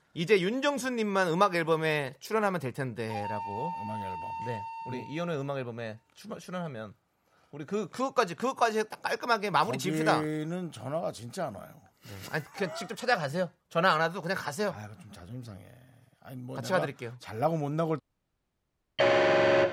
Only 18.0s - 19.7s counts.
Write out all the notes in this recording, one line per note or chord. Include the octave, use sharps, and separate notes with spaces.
F4 F#4 C#5 D#5